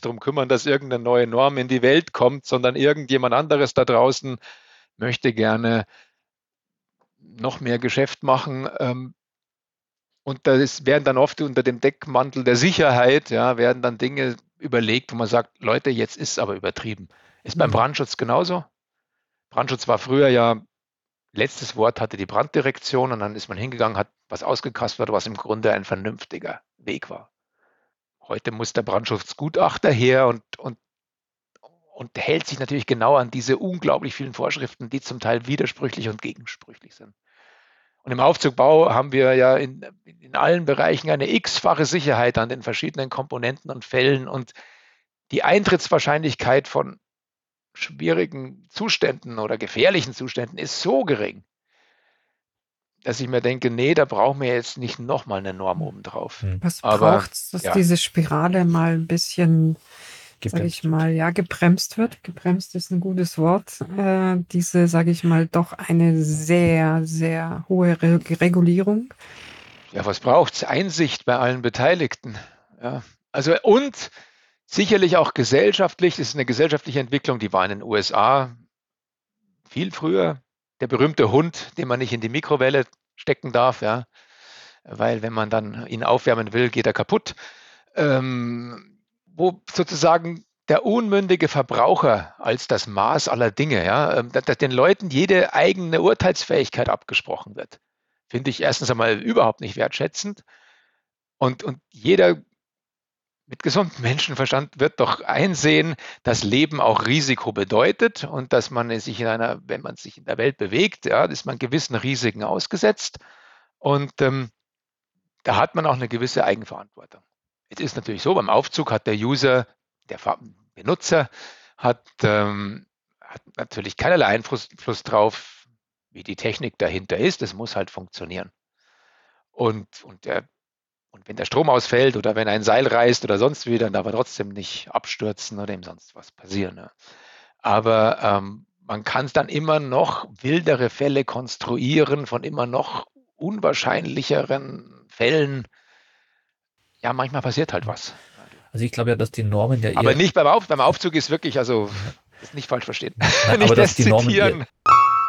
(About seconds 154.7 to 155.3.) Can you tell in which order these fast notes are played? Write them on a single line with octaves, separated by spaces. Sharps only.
D#6 E6 C#6